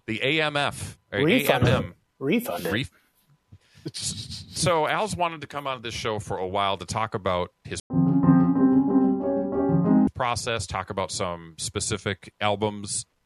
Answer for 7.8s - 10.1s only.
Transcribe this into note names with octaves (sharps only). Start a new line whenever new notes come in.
F3 C4
C#3
F3 C4
C#3
G3 C4
C#3
G3 C4
G3
C#4 G4 C#5
G3
C#4 G4 C#5
F3
G#3 C4 D#4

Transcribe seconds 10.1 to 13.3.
process, talk about some specific albums,